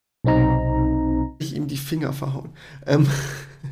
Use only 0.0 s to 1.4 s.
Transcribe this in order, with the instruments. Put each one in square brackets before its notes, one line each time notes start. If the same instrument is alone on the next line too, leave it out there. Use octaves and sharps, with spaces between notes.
[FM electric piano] B1 C3 C4 D#4 A#5